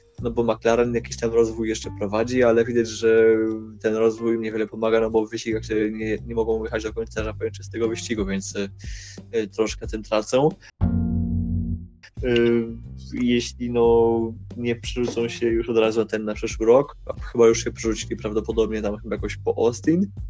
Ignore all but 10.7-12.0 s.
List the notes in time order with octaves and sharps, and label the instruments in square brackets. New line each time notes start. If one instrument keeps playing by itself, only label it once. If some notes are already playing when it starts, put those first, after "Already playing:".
[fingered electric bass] F#1 F2 F3 A#3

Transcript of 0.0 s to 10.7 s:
no bo McLaren jakiś tam rozwój jeszcze prowadzi, ale widać, że ten rozwój niewiele pomaga, no bo w wyścigach nie, nie mogą wyjechać do końca powiem, czystego wyścigu, więc y, troszkę tym tracą.